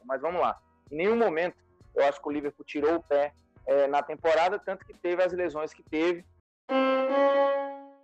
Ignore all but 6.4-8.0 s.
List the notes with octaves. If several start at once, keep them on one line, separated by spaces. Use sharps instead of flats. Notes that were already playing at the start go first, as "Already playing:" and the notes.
C4
C#4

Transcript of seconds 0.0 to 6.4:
Mas vamos lá. Em nenhum momento eu acho que o Liverpool tirou o pé é, na temporada, tanto que teve as lesões que teve.